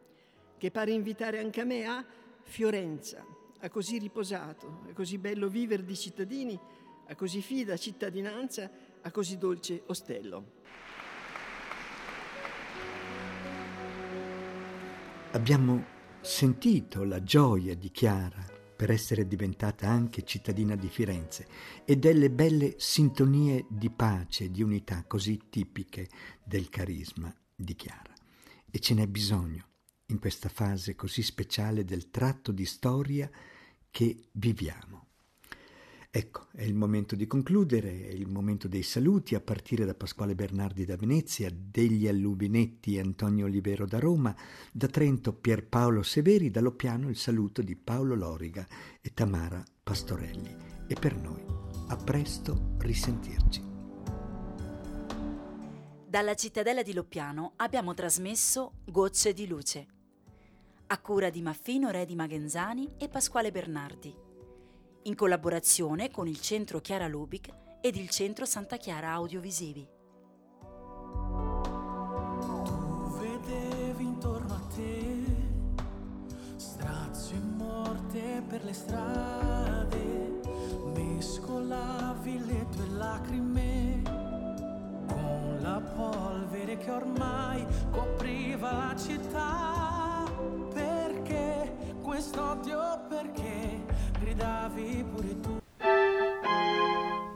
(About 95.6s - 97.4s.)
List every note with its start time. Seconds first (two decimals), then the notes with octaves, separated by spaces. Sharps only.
95.82 G4 E5 A5
96.44 F3 G#3 G#5 C6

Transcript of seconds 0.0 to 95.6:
che pare invitare anche a me a Fiorenza, a così riposato, a così bello vivere di cittadini, a così fida cittadinanza, a così dolce ostello. Abbiamo sentito la gioia di Chiara per essere diventata anche cittadina di Firenze e delle belle sintonie di pace di unità così tipiche del carisma di Chiara. E ce n'è bisogno in questa fase così speciale del tratto di storia che viviamo. Ecco, è il momento di concludere, è il momento dei saluti, a partire da Pasquale Bernardi da Venezia, degli Allubinetti Antonio Olivero da Roma, da Trento Pierpaolo Severi, da Lopiano il saluto di Paolo Loriga e Tamara Pastorelli. E per noi, a presto risentirci. Dalla cittadella di Loppiano abbiamo trasmesso Gocce di luce, a cura di Maffino Re di Magenzani e Pasquale Bernardi, in collaborazione con il Centro Chiara Lubic ed il Centro Santa Chiara Audiovisivi. Tu vedevi intorno a te strazio e morte per le strade, mescolavi le tue lacrime la polvere che ormai copriva la città quest'odio perché gridavi pure tu.